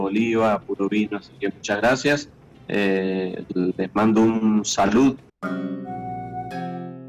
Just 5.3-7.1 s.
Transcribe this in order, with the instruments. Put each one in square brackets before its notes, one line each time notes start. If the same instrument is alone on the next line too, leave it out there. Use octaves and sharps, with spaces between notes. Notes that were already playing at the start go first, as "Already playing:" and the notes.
[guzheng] C3 F#4 [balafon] F#3 G3 [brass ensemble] C#4
[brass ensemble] A#1 [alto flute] F#5
[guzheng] C3 G#5 [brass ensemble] F3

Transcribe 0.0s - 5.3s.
oliva, a puro vino, así que muchas gracias. Eh, les mando un salud